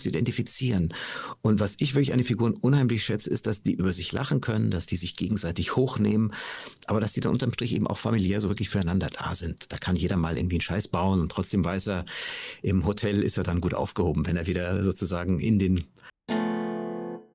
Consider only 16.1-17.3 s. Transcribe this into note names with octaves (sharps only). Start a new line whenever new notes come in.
C#3 F3 A3 B3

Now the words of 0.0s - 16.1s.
zu identifizieren. Und was ich wirklich an den Figuren unheimlich schätze, ist, dass die über sich lachen können, dass die sich gegenseitig hochnehmen, aber dass die dann unterm Strich eben auch familiär so wirklich füreinander da sind. Da kann jeder mal irgendwie einen Scheiß bauen und trotzdem weiß er, im Hotel ist er dann gut aufgehoben. Wenn er wieder sozusagen in den